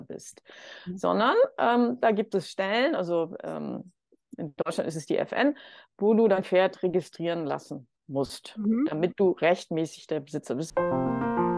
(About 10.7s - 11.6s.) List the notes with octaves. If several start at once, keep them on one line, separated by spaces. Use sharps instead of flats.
F3 C5
C3
A#3
A#3
F3